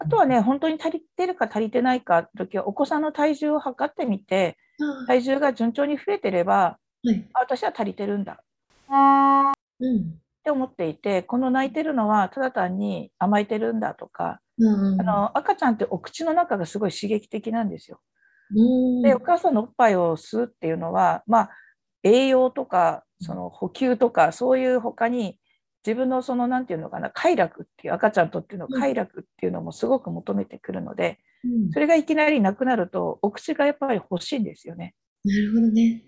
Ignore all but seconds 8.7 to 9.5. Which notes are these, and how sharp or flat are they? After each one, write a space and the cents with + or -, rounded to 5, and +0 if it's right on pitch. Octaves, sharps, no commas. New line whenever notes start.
C#4 -10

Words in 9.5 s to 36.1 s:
うん。て思っていて、この泣いてるのはただ単に甘えてるんだとか、うん。あの赤ちゃんってお口の中がすごい刺激的なんですよ。うん、で、お母さんのおっぱいを吸うっていうのは、まあ、栄養とか、その補給とか、そういう他に、自分のその、なんていうのかな、快楽っていう、赤ちゃんにとっての快楽っていうのもすごく求めてくるので、うんそれがいきなりなくなると、お口がやっぱり欲しいんですよね。なるほどね。